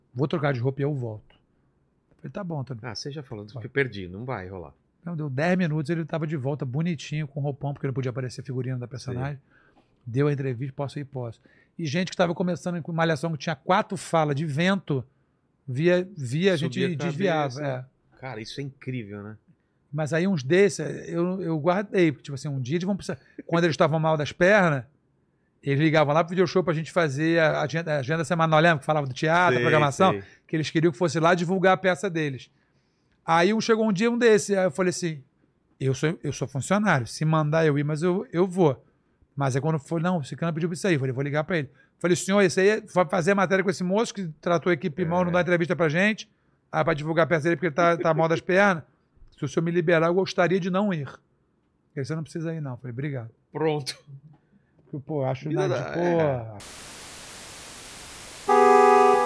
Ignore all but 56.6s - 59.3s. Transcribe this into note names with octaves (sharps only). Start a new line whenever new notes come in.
B3 G4 G#4